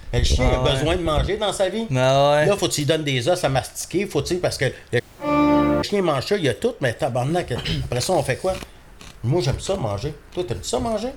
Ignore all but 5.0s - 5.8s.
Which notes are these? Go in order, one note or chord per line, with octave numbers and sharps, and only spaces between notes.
D2 D3 F3 D4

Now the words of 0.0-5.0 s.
Le chien Ah a ouais. besoin de manger dans sa vie. Non, ouais. Là, faut que tu lui donnes des os à mastiquer, faut tu parce que le